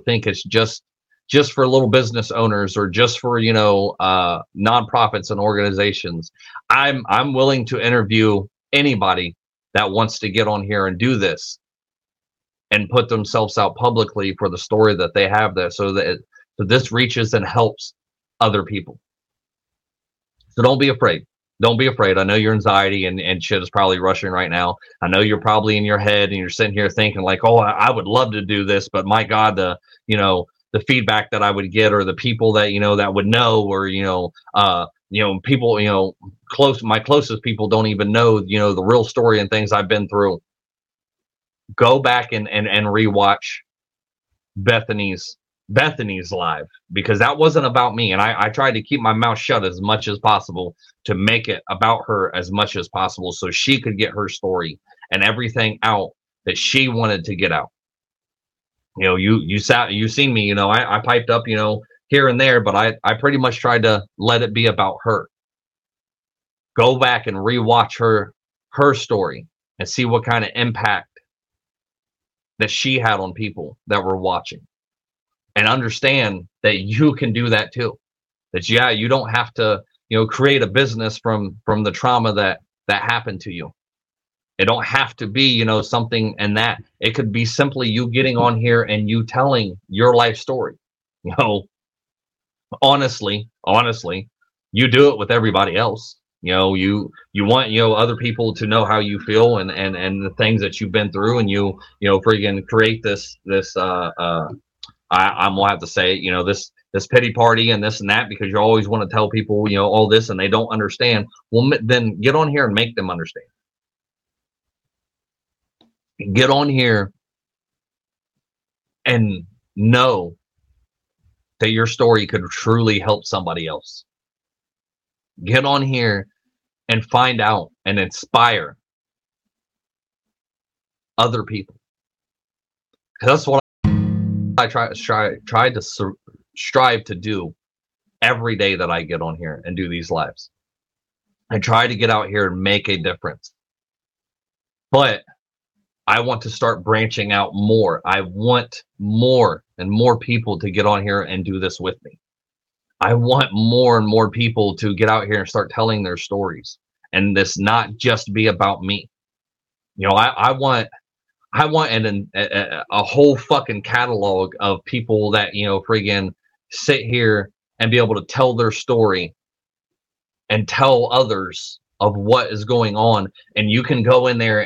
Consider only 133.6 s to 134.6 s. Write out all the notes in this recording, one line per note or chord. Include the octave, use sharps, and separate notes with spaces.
G#2 D#3 F3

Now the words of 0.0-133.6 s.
think it's just just for little business owners or just for, you know, uh, nonprofits and organizations. I'm I'm willing to interview anybody that wants to get on here and do this and put themselves out publicly for the story that they have there so that it, so this reaches and helps other people. So don't be afraid don't be afraid. I know your anxiety and, and shit is probably rushing right now. I know you're probably in your head and you're sitting here thinking like, oh, I, I would love to do this, but my God, the you know the feedback that I would get or the people that you know that would know or you know uh you know people you know close my closest people don't even know you know the real story and things I've been through. Go back and and and rewatch Bethany's Bethany's live because that wasn't about me. And I, I tried to keep my mouth shut as much as possible to make it about her as much as possible so she could get her story and everything out that she wanted to get out. You know, you you sat you seen me, you know, I, I piped up, you know, here and there, but I, I pretty much tried to let it be about her. Go back and rewatch her her story and see what kind of impact that she had on people that were watching and understand that you can do that too. That yeah you don't have to you know create a business from from the trauma that that happened to you. It don't have to be you know something and that it could be simply you getting on here and you telling your life story. You know honestly honestly you do it with everybody else. You know you you want you know other people to know how you feel and and and the things that you've been through and you you know freaking create this this uh uh I, I'm gonna have to say, you know, this this pity party and this and that because you always want to tell people, you know, all this and they don't understand. Well, then get on here and make them understand. Get on here and know that your story could truly help somebody else. Get on here and find out and inspire other people that's what